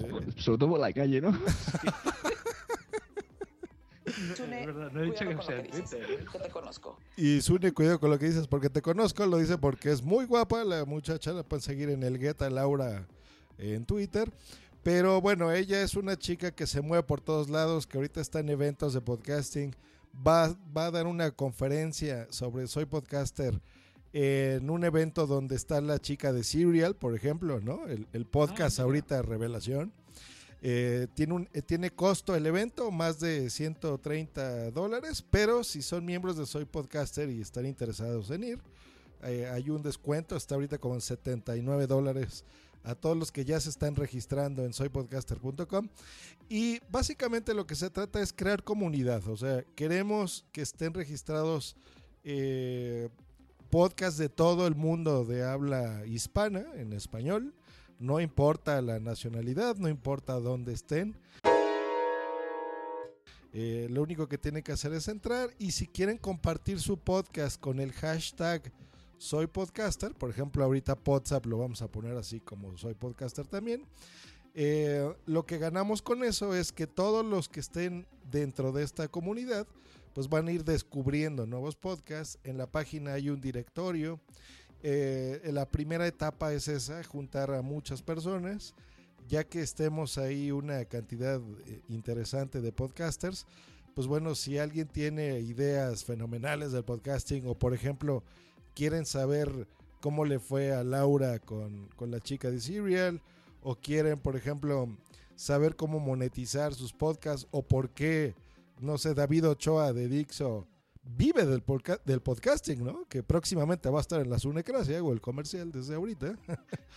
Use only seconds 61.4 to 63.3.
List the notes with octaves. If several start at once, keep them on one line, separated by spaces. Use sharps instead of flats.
D#4 E4 G#4 A#4 B4 C#5